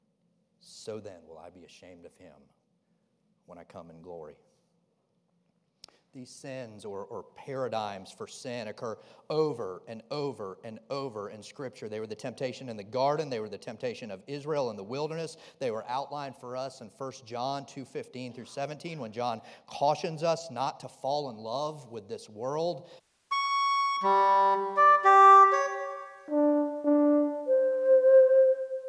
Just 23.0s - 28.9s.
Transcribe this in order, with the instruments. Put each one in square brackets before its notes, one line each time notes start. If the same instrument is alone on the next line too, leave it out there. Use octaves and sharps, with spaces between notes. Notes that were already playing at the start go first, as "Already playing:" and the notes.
[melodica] C#6
G3
D5
G4
C#5
[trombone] D4
D4
[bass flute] C5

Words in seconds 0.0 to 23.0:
so then will I be ashamed of him when I come in glory these sins or, or paradigms for sin occur over and over and over in Scripture. They were the temptation in the garden, they were the temptation of Israel in the wilderness. They were outlined for us in 1 John 2 15 through 17 when John cautions us not to fall in love with this world.